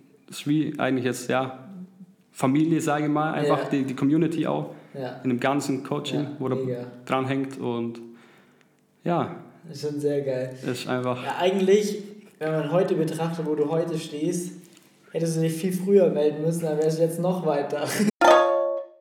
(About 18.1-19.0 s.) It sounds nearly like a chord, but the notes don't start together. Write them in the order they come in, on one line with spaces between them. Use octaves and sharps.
F4 A5 D#5 C#5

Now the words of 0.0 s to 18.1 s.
ist wie eigentlich jetzt, ja, Familie, sage ich mal, einfach ja. die, die Community auch ja. in dem ganzen Coaching, wo da dran hängt und ja. ist schon sehr geil. Ist einfach. Ja, eigentlich, wenn man heute betrachtet, wo du heute stehst, Hättest du dich viel früher melden müssen, dann wärst du jetzt noch weiter.